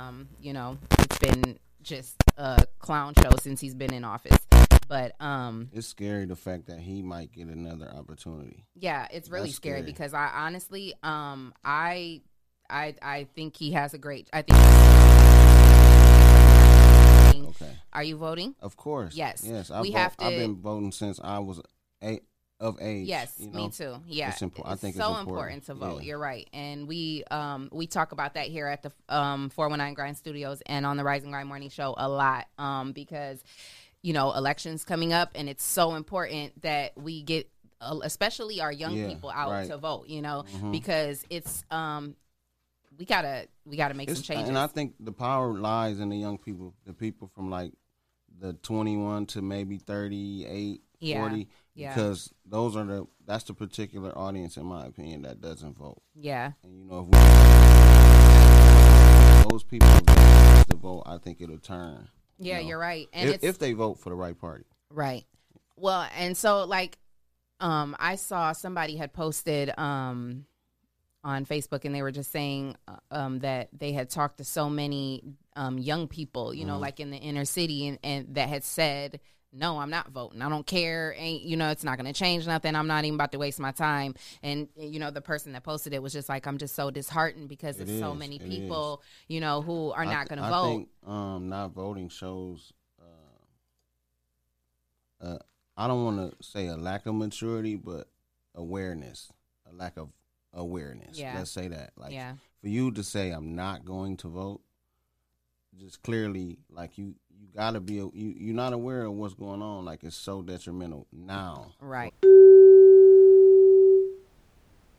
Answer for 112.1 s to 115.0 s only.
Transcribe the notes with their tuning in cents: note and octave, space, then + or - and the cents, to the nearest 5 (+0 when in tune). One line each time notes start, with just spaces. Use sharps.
G4 -35